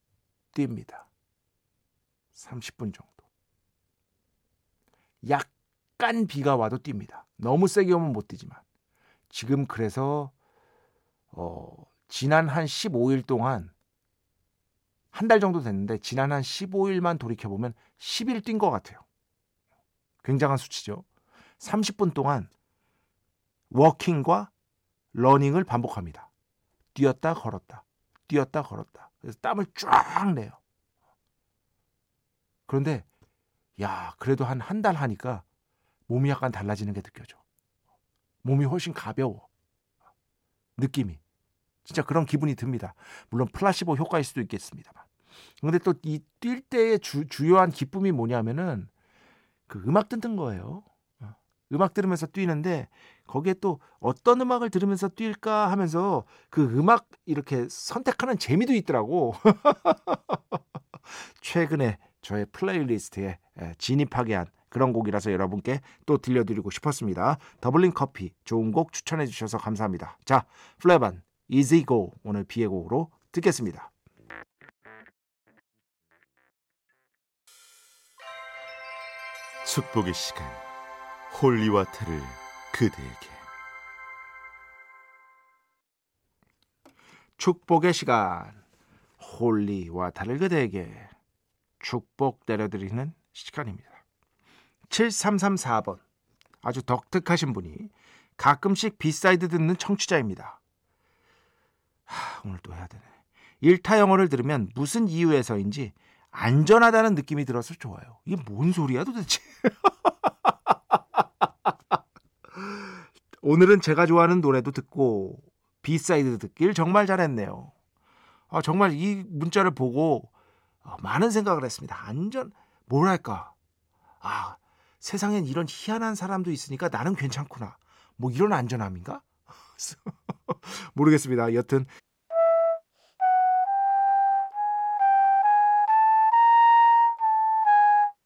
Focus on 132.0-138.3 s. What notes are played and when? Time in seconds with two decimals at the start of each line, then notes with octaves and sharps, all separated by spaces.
132.33 E5
133.21 F#5
133.66 G5
134.55 G#5
134.99 G5
135.43 G#5
135.88 A5
136.32 A#5
137.21 A5
137.65 G#5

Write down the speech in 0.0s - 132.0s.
뜁니다. 30분 정도. 약간 비가 와도 뜁니다. 너무 세게 오면 못 뛰지만. 지금 그래서 어, 지난 한 15일 동안 한 달 정도 됐는데 지난 한 15일만 돌이켜 보면 10일 뛴 것 같아요. 굉장한 수치죠. 30분 동안 워킹과 러닝을 반복합니다. 뛰었다 걸었다. 뛰었다 걸었다. 그래서 땀을 쫙 내요. 그런데 야, 그래도 한 한 달 하니까 몸이 약간 달라지는 게 느껴져. 몸이 훨씬 가벼워. 느낌이. 진짜 그런 기분이 듭니다. 물론 플라시보 효과일 수도 있겠습니다만. 근데 또 이 뛸 때의 주, 주요한 기쁨이 뭐냐면은 그 음악 듣는 거예요. 음악 들으면서 뛰는데 거기에 또 어떤 음악을 들으면서 뛸까 하면서 그 음악 이렇게 선택하는 재미도 있더라고. 최근에 저의 playlist에 진입하게 한 그런 곡이라서 여러분께 또 들려드리고 싶었습니다. 더블링 커피 좋은 곡 추천해 주셔서 감사합니다. 자, 플레반 이즈 이고 오늘 비의 곡으로 듣겠습니다. 축복의 시간 홀리와타를 그대에게 축복의 시간 홀리와타를 그대에게 축복 내려드리는 시간입니다. 7334번 아주 독특하신 분이 가끔씩 B-side 듣는 청취자입니다. 하, 오늘 또 해야 되네. 일타 영어를 들으면 무슨 이유에서인지 안전하다는 느낌이 들어서 좋아요. 이게 뭔 소리야 도대체? 오늘은 제가 좋아하는 노래도 듣고 B-side 듣길 정말 잘했네요. 아, 정말 이 문자를 보고 아, 많은 생각을 했습니다. 안전 뭐랄까? 아 세상엔 이런 희한한 사람도 있으니까 나는 괜찮구나. 뭐 이런 안전함인가? 모르겠습니다. 여튼